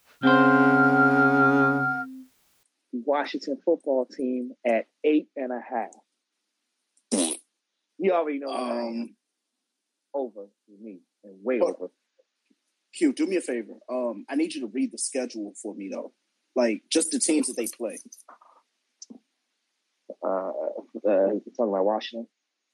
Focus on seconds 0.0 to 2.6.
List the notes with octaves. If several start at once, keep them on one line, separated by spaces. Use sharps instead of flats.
C#3 C4 C5 F#5 F6